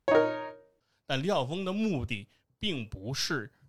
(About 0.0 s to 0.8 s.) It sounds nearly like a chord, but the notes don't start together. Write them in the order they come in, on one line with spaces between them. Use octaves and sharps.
C#5 D#4 A#4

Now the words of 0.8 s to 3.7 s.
但李晓峰的目的并不是